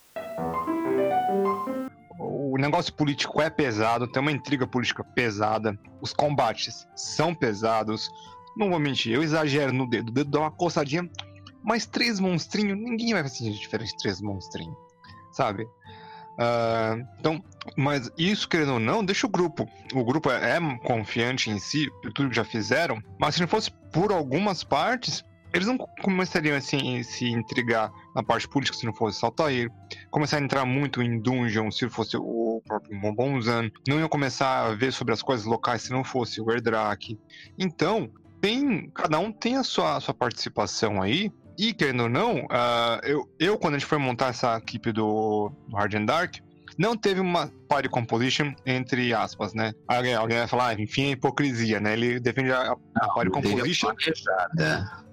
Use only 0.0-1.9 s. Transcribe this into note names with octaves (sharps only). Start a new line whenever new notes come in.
E5
E2
C6
E4
C3
D5
F#5
G3
C6
C4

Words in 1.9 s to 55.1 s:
O negócio político é pesado, tem uma intriga política pesada. Os combates são pesados. Não vou mentir, eu exagero no dedo. O dedo dá uma coçadinha. Mas três monstrinhos, ninguém vai sentir diferente de três monstrinhos. Sabe? Ah, então, mas isso, querendo ou não, deixa o grupo. O grupo é, é confiante em si, tudo que já fizeram, mas se não fosse por algumas partes, eles não começariam a se intrigar na parte política se não fosse Saltair, começar a entrar muito em dungeon se fosse o próprio Bombonzan, não iam começar a ver sobre as coisas locais se não fosse o Erdrak. Então, tem, cada um tem a sua, a sua participação aí, e querendo ou não, ah, eu, eu, quando a gente foi montar essa equipe do Hard and Dark, não teve uma party composition entre aspas, né? Alguém, alguém vai falar, ah, enfim, é hipocrisia, né? Ele defende a, a party composition. Planejada.